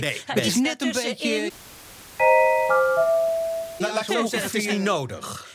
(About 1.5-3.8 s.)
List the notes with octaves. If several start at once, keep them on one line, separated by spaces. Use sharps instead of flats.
C5 D#5 G#5 A#5 B6 D#7
C5 G#5 D6 F6
E5